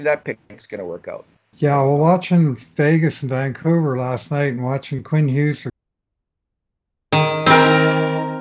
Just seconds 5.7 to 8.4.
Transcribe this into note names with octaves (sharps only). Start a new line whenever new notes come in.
D#3
D#3 C4 A#4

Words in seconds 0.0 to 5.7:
that pick's going to work out. Yeah, well, watching Vegas and Vancouver last night, and watching Quinn Hughes for